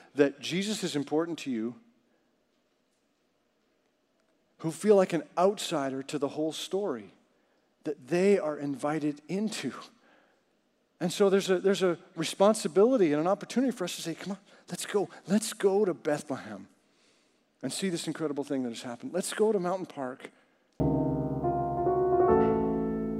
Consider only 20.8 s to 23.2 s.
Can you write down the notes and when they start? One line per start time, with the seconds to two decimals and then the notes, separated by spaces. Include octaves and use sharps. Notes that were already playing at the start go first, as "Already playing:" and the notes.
Already playing: C#2 C3 D#3
21.44 F4
21.77 F4
21.86 F#4
22.12 F4
22.20 F#4
22.28 A1 A2 A4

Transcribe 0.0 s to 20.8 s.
that Jesus is important to you, who feel like an outsider to the whole story that they are invited into. And so there's a, there's a responsibility and an opportunity for us to say, come on, let's go. Let's go to Bethlehem and see this incredible thing that has happened. Let's go to Mountain Park